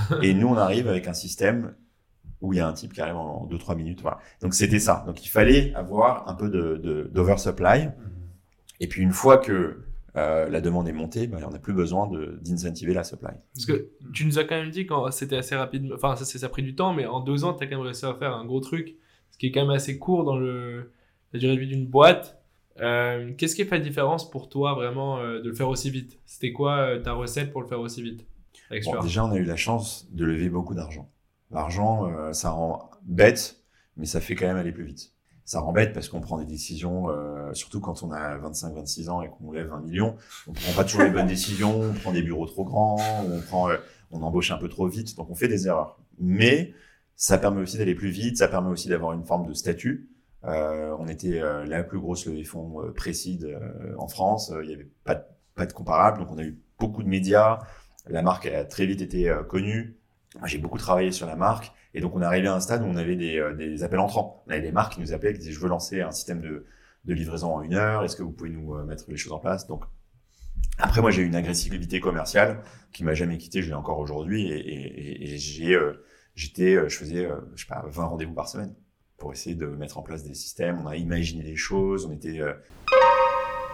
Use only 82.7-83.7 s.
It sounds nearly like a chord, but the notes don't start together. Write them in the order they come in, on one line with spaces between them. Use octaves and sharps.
D#6 C5 C#5 A#5